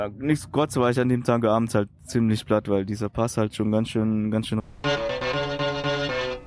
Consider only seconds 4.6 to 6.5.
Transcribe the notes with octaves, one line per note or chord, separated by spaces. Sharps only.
C#3
A2
B2
B2
C#3
C#3
C#3
B2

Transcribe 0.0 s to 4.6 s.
äh, nichtsdestotrotz war ich an dem Tag abends halt ziemlich platt, weil dieser Pass halt schon ganz schön, ganz schön